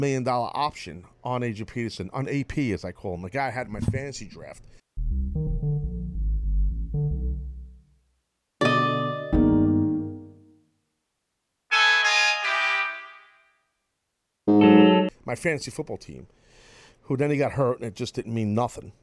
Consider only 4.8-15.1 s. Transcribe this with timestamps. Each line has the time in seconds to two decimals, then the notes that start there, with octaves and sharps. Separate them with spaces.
4.97 D#1
5.10 C2
5.35 D#3
5.47 E1
5.62 D3
5.83 A#1
6.14 G#1
6.43 G1
6.71 A1
6.94 D3
7.11 B1
8.61 B2 D3 D5 D#5
9.33 G2 D#3 G#3 A#3 B3
11.71 A3 B3 A4 G#5
12.03 F4 D#5 G#5
12.43 G#3 E4 G4
14.47 G#2
14.61 F#3 A4